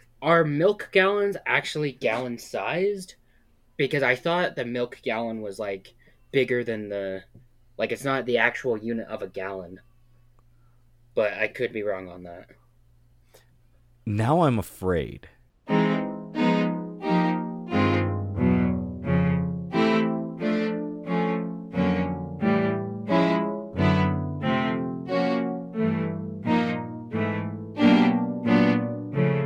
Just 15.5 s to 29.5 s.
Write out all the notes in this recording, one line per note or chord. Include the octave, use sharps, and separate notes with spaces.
E3 G#3 C4 D#4
F3 G#3 B3 D#4
F3 A#3 D#4 G4
G2 D#3 G#3 C4 F4
E2 B2 F#3
F2 C#3 F3
E3 A3 C4 E4 G4
F3 A3 D4
F3 A3 C#4
F2 D3 F#3 A#3 C#4
A2 E3 G3
F3 G#3 C#4 E4
F#2 D3 F#3 B3 E4
C3 F3 A3 C4
F3 A#3 C#4 F#4
G2 E3 A3
A#2 F3 A#3 D#4
G#2 E3 A3
B2 F#3 A#3 D4 G4
A#2 F#3 B3 D4
C#3 F3 A3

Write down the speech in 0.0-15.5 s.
Are milk gallons actually gallon sized? Because I thought the milk gallon was like bigger than the like it's not the actual unit of a gallon. But I could be wrong on that. now i'm afraid